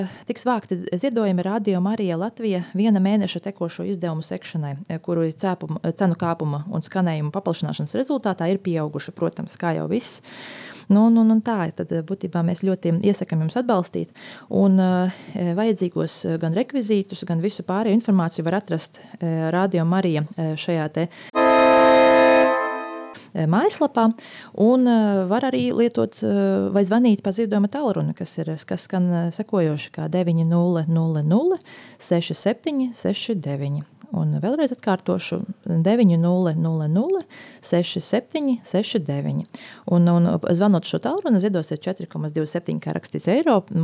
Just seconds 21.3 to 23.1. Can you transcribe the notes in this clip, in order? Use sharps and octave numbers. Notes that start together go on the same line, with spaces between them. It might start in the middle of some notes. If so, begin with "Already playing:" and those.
C4 E4 A4 D#5 C6 D#6